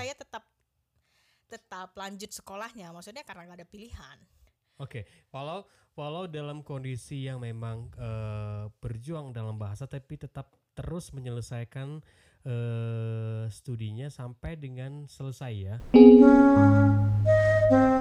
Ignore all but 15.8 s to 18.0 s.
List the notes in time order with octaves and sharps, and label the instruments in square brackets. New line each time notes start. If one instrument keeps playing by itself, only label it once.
[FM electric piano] B3 C4 G#4
[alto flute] C#4
[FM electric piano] G#2
[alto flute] D#5
C4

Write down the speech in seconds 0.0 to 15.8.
saya tetap tetap lanjut sekolahnya. Maksudnya karena nggak ada pilihan. Oke, walau walau dalam kondisi yang memang eh, berjuang dalam bahasa tapi tetap terus menyelesaikan eh, studinya sampai dengan selesai ya.